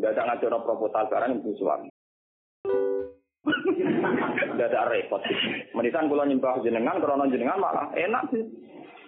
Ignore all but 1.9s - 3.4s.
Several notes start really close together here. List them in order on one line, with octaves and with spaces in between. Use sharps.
G4 B4 C#4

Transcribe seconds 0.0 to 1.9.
tidak ada ngajar proposal sekarang yang suwargo.